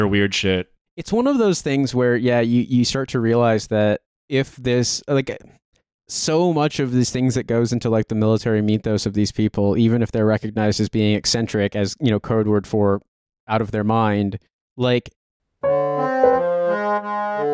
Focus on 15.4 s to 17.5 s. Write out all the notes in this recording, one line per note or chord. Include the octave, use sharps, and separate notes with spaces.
D3 C#5
C4
B4
F3 C5
G#3
G#3
D3